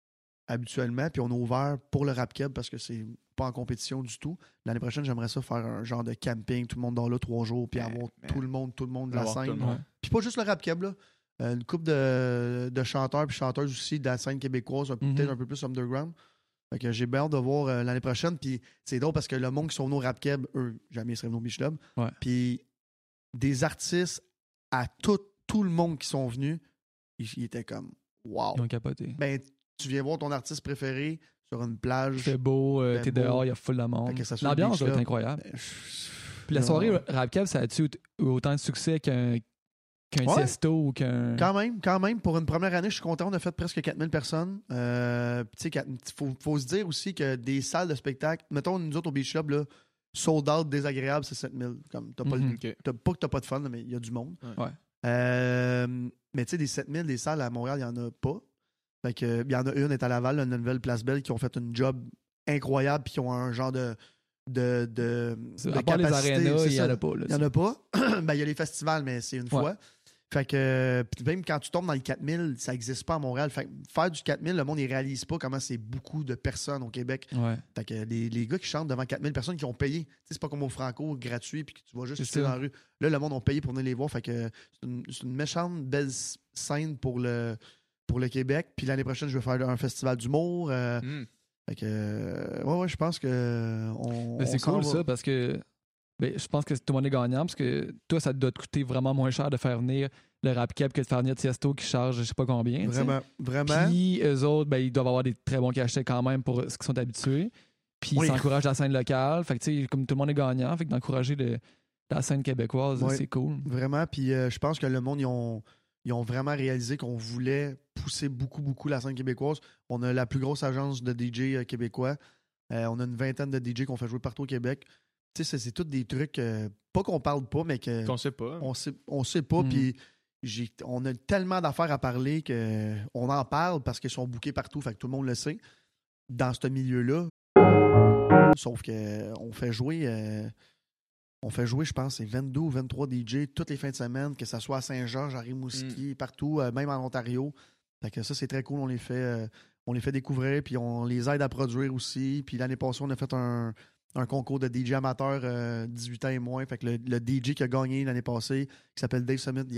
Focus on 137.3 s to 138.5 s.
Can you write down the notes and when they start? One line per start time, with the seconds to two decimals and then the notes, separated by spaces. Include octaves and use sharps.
137.56 G#2 D#3 F#3 G#4
137.93 A1
138.30 D#3 F#3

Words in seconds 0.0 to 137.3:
habituellement. Puis on est ouvert pour le rap keb parce que c'est pas en compétition du tout. L'année prochaine, j'aimerais ça faire un genre de camping, tout le monde dans là trois jours, puis Mais- avoir mais- tout le monde, tout le monde de la scène. Puis pas juste le rap keb, là. Euh, une couple de, de chanteurs puis chanteuses aussi de la scène québécoise, un peu- Mhm. peut-être un peu plus underground. Fait que j'ai bien hâte de voir euh, l'année prochaine. Puis c'est drôle parce que le monde qui sont venus au rap keb, eux, jamais ils seraient venus au Beach Club. Ouais. Puis des artistes à tout, tout le monde qui sont venus, ils, ils étaient comme wow. Ils ont capoté. Ben, tu viens voir ton artiste préféré sur une plage. fait beau, euh, t'es dehors, il y a full de monde. L'ambiance doit être incroyable. Ben, je- Puis la soirée Rap ça a-tu eu autant de succès qu'un qu'un Ouais. Tiesto ou qu'un. Quand même, quand même, pour une première année, je suis content. On a fait presque 4000 personnes. Euh, tu sais, faut, faut se dire aussi que des salles de spectacle, mettons, nous autres au Beach Club, là, sold out, désagréable, c'est 7000. Comme, t'as pas, le- Mhm. Ok. t'as pas que t'as pas de fun, mais il y a du monde. Ouais. Euh, mais tu sais, des 7000, des salles à Montréal, il y en a pas. Fait que, il y en a une, est à Laval, une nouvelle Place Belle, qui ont fait une job incroyable, puis qui ont un genre de. de, de, de à part les capacité, arénas, c'est il y ça. en a pas. là, Il n'y en a pas. ben, il y a les festivals, mais c'est une fois. Fait que, même quand tu tombes dans les 4000, ça n'existe pas à Montréal. Fait que faire du 4000, le monde, ne réalise pas comment c'est beaucoup de personnes au Québec. Ouais. Fait que les, les gars qui chantent devant 4000 personnes qui ont payé, c'est pas comme au Franco, gratuit, puis que tu vas juste dans la rue. Là, le monde ont payé pour venir les voir. Fait que c'est une, méchante belle scène pour le, pour le Québec. Puis l'année prochaine, je vais faire un festival d'humour. euh, Hmm. fait que, ouais, ouais, je pense que. On, Mais c'est cool va. ça parce que ben, je pense que tout le monde est gagnant parce que toi, ça doit te coûter vraiment moins cher de faire venir le rap cap que de faire venir Tiesto qui charge je sais pas combien. Vraiment, vraiment. Puis eux autres, ben, ils doivent avoir des très bons cachets quand même pour ce qu'ils sont habitués. Puis Oui. ils encouragent la scène locale. Fait que tu sais, comme tout le monde est gagnant, fait que d'encourager la scène québécoise, c'est cool. Vraiment. Puis euh, je pense que le monde, ils ont, ils ont vraiment réalisé qu'on voulait pousser beaucoup, beaucoup la scène québécoise. On a la plus grosse agence de DJ euh, québécois. Euh, on a une vingtaine de DJ qu'on fait jouer partout au Québec. Tu sais, c'est- c'est tous des trucs, euh, pas qu'on parle pas, mais que Qu'on sait pas. on sait, on sait pas. Mm. Puis j'ai- on a tellement d'affaires à parler qu'on en parle parce qu'ils sont bookés partout. Fait que tout le monde le sait dans ce milieu-là.